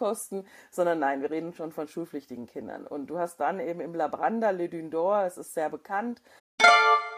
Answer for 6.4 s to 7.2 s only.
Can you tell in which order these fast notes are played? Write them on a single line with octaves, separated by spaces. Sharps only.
A4 F5 D5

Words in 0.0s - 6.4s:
kosten, sondern nein, wir reden schon von schulpflichtigen Kindern. Und du hast dann eben im Labranda Le Dune d'Or, es ist sehr bekannt